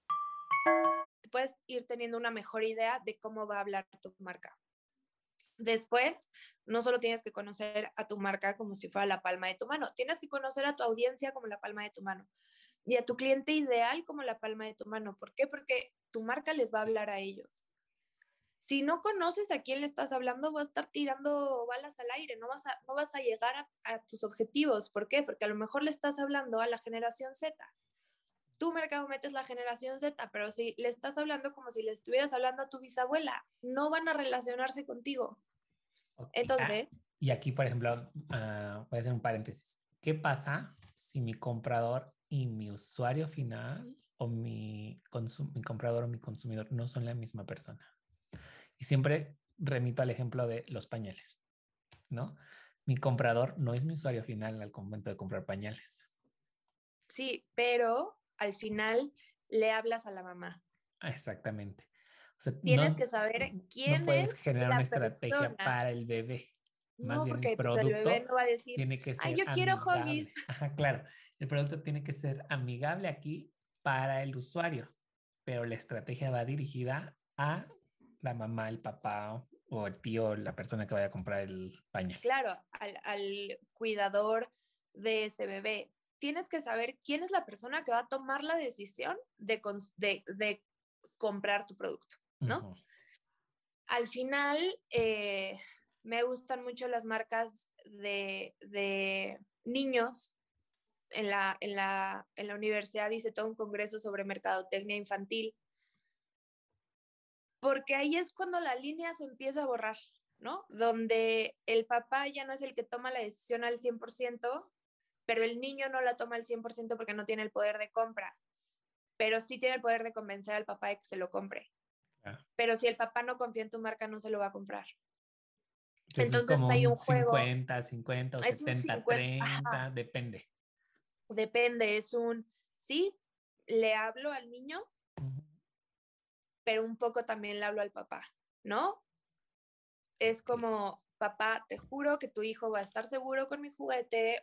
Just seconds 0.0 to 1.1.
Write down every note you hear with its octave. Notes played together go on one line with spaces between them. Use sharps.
D6
C#6 C#7
E4 D#5 F#5 C#6 G#6
C#6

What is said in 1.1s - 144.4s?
puedes ir teniendo una mejor idea de cómo va a hablar tu marca. Después, no solo tienes que conocer a tu marca como si fuera la palma de tu mano, tienes que conocer a tu audiencia como la palma de tu mano y a tu cliente ideal como la palma de tu mano. ¿Por qué? Porque tu marca les va a hablar a ellos. Si no conoces a quién le estás hablando, vas a estar tirando balas al aire, no vas a, no vas a llegar a, a tus objetivos. ¿Por qué? Porque a lo mejor le estás hablando a la generación Z tu mercado metes la generación Z, pero si le estás hablando como si le estuvieras hablando a tu bisabuela, no van a relacionarse contigo. Entonces... Ah, y aquí, por ejemplo, uh, voy a hacer un paréntesis. ¿Qué pasa si mi comprador y mi usuario final o mi, mi comprador o mi consumidor no son la misma persona? Y siempre remito al ejemplo de los pañales, ¿no? Mi comprador no es mi usuario final al momento de comprar pañales. Sí, pero al final le hablas a la mamá. Exactamente. Tienes que saber quién no puedes generar una estrategia para el bebé. Más bien el producto pues, el bebé no va a decir, tiene que ser Ay, yo quiero huggies. claro, el producto tiene que ser amigable aquí para el usuario, pero la estrategia va dirigida a la mamá, el papá o el tío, la persona que vaya a comprar el pañal. Claro, al, al cuidador de ese bebé tienes que saber quién es la persona que va a tomar la decisión de, de, comprar tu producto, ¿no? Al final, eh, me gustan mucho las marcas de, de niños. En la, en, la, en la universidad hice todo un congreso sobre mercadotecnia infantil, porque ahí es cuando la línea se empieza a borrar, ¿no? Donde el papá ya no es el que toma la decisión al 100%, pero el niño no la toma al 100% porque no tiene el poder de compra, pero sí tiene el poder de convencer al papá de que se lo compre. Pero si el papá no confía en tu marca, no se lo va a comprar. Entonces, hay un, juego. 50, 50 o 70, 30, depende. Depende, es un, sí, le hablo al niño, pero un poco también le hablo al papá, ¿no? Es como, papá, te juro que tu hijo va a estar seguro con mi juguete